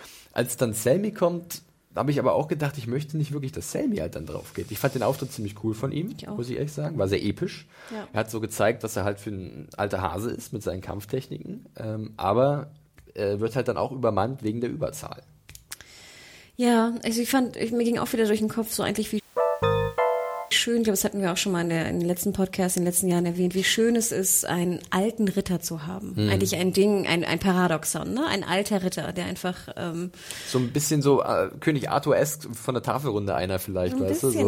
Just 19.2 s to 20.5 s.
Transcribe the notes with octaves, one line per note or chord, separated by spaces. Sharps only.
B4 D5 E5 A5
G#1 A#4 C5 D#6 A6
B4 D5 E5 F5 A5 C6